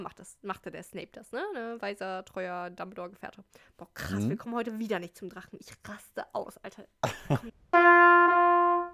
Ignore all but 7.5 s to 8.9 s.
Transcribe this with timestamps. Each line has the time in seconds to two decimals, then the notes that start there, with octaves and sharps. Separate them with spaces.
7.74 F4
8.28 F4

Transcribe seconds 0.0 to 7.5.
macht das, machte der Snape das, ne? ne? Weiser, treuer Dumbledore-Gefährte. Boah, krass, wir kommen heute wieder nicht zum Drachen. Ich raste aus, Alter. Ich komm